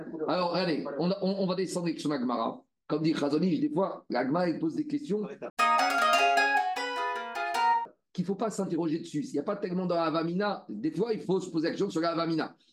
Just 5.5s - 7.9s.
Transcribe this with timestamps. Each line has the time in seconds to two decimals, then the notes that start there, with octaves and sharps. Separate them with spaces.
5.59 A#3 D#4 D#5
5.78 C#4 G#4 F#5
5.90 F5
5.98 A#3 D#5
6.13 F4 F5
6.18 C#4 G#4
6.37 C#4 G#4 G#5
6.57 F#4
6.76 C#4 B4 B5
6.96 F4 G#4
7.16 A#3
7.35 F4 G#4
7.54 B3 A#4 A#5